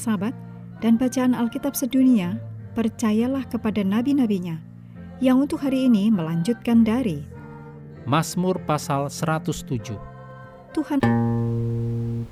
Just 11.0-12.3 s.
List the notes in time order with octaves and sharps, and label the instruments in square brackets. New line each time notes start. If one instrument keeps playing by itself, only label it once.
[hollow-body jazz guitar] A#2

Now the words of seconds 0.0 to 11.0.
sahabat, dan bacaan Alkitab sedunia, percayalah kepada nabi-nabinya, yang untuk hari ini melanjutkan dari Mazmur pasal 107 Tuhan